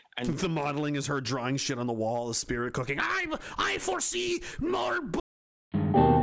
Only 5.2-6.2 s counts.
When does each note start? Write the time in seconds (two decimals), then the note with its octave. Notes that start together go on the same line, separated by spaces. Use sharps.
5.74 G2 D#3 G#3
5.94 D#2 B2 D#3 C4 G4 A5